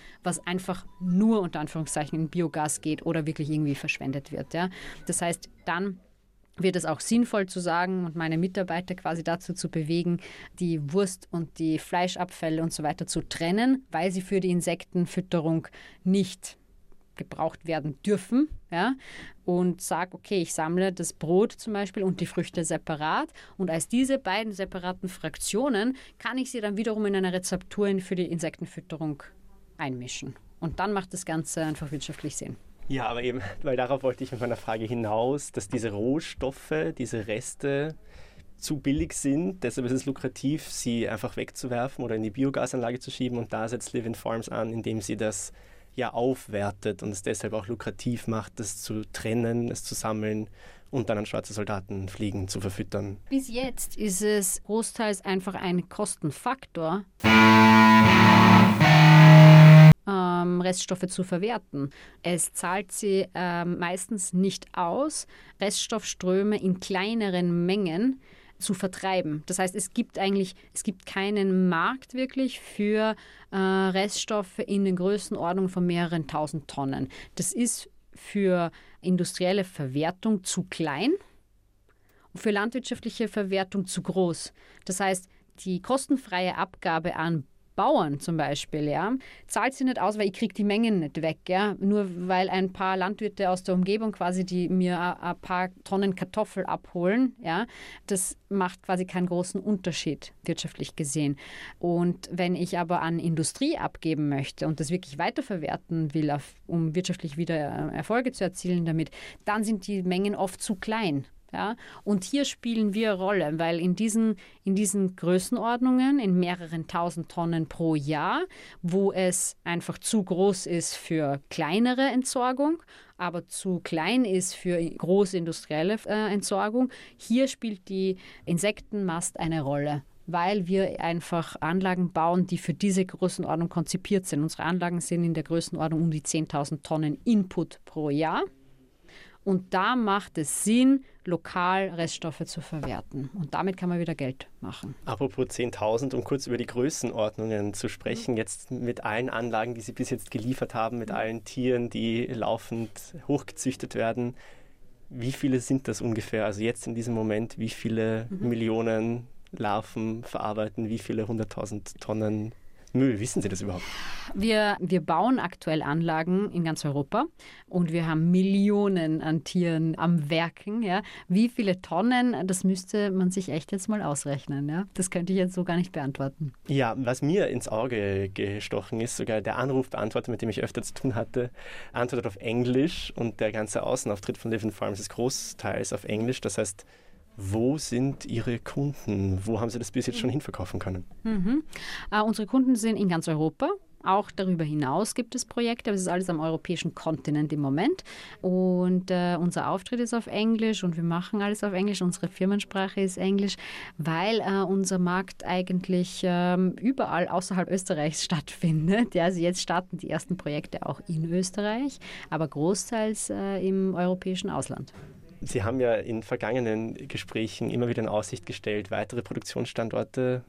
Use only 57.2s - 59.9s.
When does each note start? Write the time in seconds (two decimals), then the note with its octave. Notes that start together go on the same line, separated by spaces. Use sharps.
57.25 A2
58.05 A2 F#3
58.80 D#3 F#5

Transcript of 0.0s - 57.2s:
was einfach nur unter Anführungszeichen in Biogas geht oder wirklich irgendwie verschwendet wird. Ja. Das heißt, dann wird es auch sinnvoll zu sagen und meine Mitarbeiter quasi dazu zu bewegen, die Wurst und die Fleischabfälle und so weiter zu trennen, weil sie für die Insektenfütterung nicht gebraucht werden dürfen, ja, und sage, okay, ich sammle das Brot zum Beispiel und die Früchte separat und als diese beiden separaten Fraktionen kann ich sie dann wiederum in eine Rezeptur für die Insektenfütterung einmischen. Und dann macht das Ganze einfach wirtschaftlich Sinn. Ja, aber eben, weil darauf wollte ich mit meiner Frage hinaus, dass diese Rohstoffe, diese Reste zu billig sind. Deshalb ist es lukrativ, sie einfach wegzuwerfen oder in die Biogasanlage zu schieben. Und da setzt Living Farms an, indem sie das ja aufwertet und es deshalb auch lukrativ macht, das zu trennen, es zu sammeln und dann an schwarze Soldaten fliegen zu verfüttern. Bis jetzt ist es großteils einfach ein Kostenfaktor,